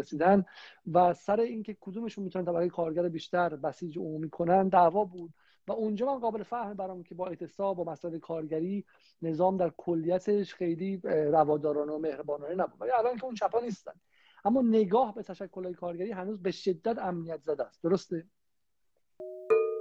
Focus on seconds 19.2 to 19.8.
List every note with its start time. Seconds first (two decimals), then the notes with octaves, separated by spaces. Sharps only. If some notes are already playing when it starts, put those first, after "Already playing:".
Already playing: F#4 D#5
19.50 F#4 A4 A#4 D#5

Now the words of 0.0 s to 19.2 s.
رسیدن و سر اینکه کدومشون می‌تونن طبقه کارگر بیشتر بسیج عمومی کنن دعوا بود. و اونجا من قابل فهم برام که با اعتصاب و مسائل کارگری نظام در کلیتش خیلی روادارانه و مهربانانه نبود. ولی الان که اون چپا نیستن. اما نگاه به تشکل کارگری هنوز به شدت امنیت زده است. درسته؟